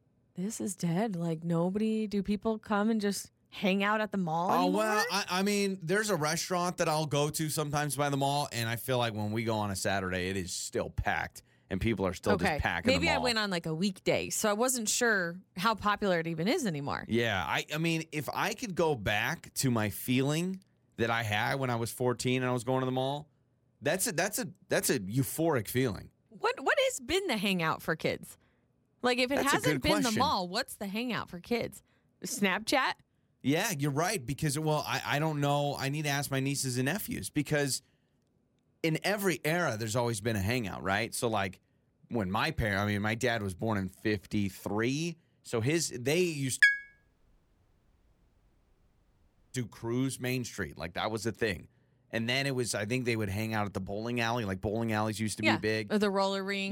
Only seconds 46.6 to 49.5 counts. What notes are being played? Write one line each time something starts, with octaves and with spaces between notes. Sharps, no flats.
G#6 C#7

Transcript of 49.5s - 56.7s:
to cruise Main Street, like that was a thing. And then it was, I think they would hang out at the bowling alley. Like bowling alleys used to yeah. be big. Or the roller rink.